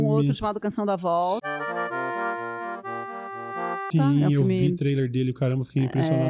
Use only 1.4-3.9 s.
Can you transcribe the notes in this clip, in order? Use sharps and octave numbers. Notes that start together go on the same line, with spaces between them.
D3 D5 G5
A#4 D5
F3 A#3
A#4 D5
C3 F4 A#4
G3 A#3
A#2
G3 A#3
A#2 G4
G3 A#3
A#2
F3 A#3